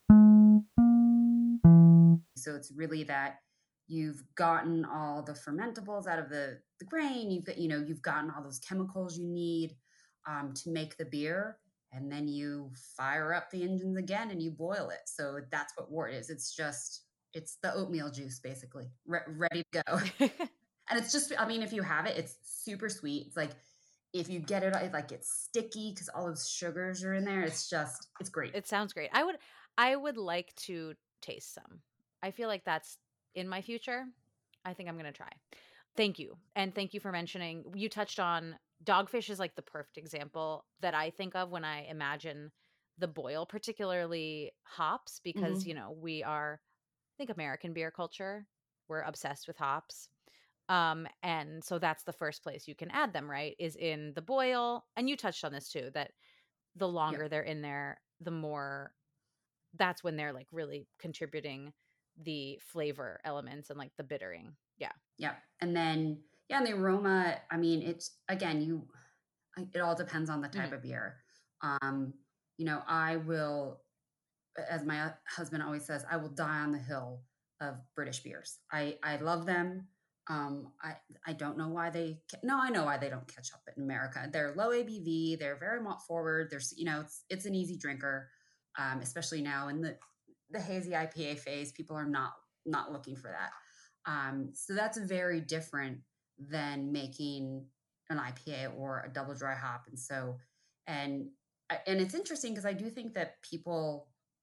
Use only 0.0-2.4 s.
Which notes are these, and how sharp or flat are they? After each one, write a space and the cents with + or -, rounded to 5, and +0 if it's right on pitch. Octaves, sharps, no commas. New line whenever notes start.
G#3 +40
A#3 +25
E3 +25